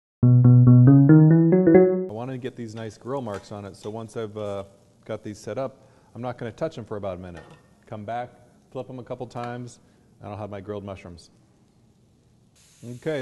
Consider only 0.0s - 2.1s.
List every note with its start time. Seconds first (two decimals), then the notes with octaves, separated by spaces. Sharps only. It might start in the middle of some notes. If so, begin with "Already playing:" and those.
0.23 B2
0.44 B2
0.67 B2
0.87 C#3
1.09 D#3
1.31 E3
1.52 F#3
1.67 E3
1.75 F#3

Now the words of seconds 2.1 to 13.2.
want to get these nice grill marks on it so once I've uh, got these set up, I'm not going to touch them for about a minute. Come back, flip them a couple times, and I'll have my grilled mushrooms. Okay,